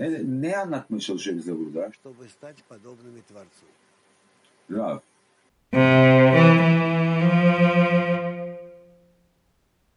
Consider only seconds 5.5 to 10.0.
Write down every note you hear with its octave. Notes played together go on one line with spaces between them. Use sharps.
C3
E3
E3
F3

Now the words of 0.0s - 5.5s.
Ne, ne anlatmaya çalışıyor bize burada? чтобы стать подобными Творцу. Rab